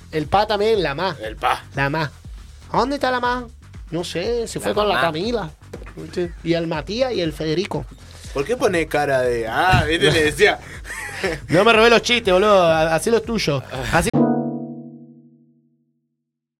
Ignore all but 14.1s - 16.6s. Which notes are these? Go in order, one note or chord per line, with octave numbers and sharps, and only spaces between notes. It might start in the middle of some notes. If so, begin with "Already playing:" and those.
D3 A#3 B3 E4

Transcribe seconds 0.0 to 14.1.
el pa también, la ma, sí. El pa. la ma. ¿A dónde está la ma? No sé, se La fue con la. Camila. Y el Matías y el Federico. ¿Por qué pone cara de.? Ah, ¿viste? Le decía. No me robé los chistes, boludo. Hacé los tuyos. Así